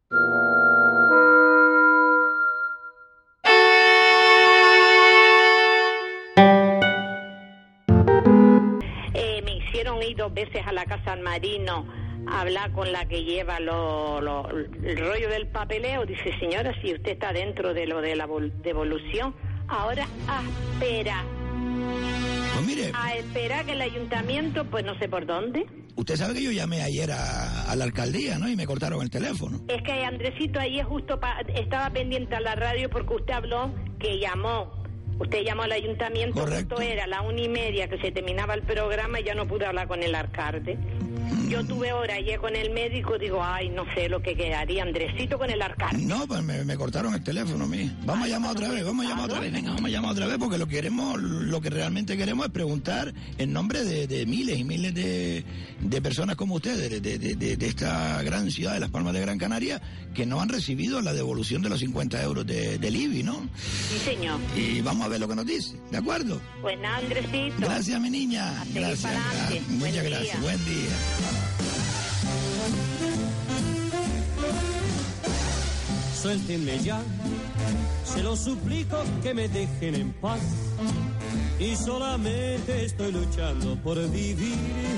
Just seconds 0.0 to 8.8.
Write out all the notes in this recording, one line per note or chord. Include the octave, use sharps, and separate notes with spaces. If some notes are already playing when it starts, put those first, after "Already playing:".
E2 A#2 F6
D#4 B4
F#4 A4
G3
F#5
F2 A2
G4 A#4
G#3 B3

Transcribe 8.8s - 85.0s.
Eh, me hicieron ir dos veces a la Casa Marino a hablar con la que lleva lo, lo- el rollo del papeleo. Dice, señora, si usted está dentro de lo de la vol- devolución, ahora a esperar. Pues mire, A esperar que el ayuntamiento, pues no sé por dónde. Usted sabe que yo llamé ayer a, la alcaldía, ¿no? Y me cortaron el teléfono. Es que Andresito ahí justo pa- estaba pendiente a la radio porque usted habló que llamó. Usted llamó al ayuntamiento, Correcto. justo era la una y media que se terminaba el programa y ya no pude hablar con el alcalde. Yo tuve hora ayer con el médico, digo, ay, no sé lo que quedaría, Andresito con el alcalde. No, pues me, me cortaron el teléfono, mí. Vamos a llamar otra vez, vamos a llamar otra vez, venga, vamos a llamar otra vez porque lo que queremos, lo que realmente queremos es preguntar en nombre de, de miles y miles de, de personas como ustedes, de, de- de- esta gran ciudad de Las Palmas de Gran Canaria, que no han recibido la devolución de los 50 euros de, del IBI, ¿no? Sí, señor. Y vamos a ver lo que nos dice, ¿de acuerdo? Pues nada, Andresito. Gracias, mi niña. seguir Gracias. pa'lante. gra- Muchas Buen gracias. día. Buen día. Suéltenme ya, se lo suplico que me dejen en paz. Y solamente estoy luchando por vivir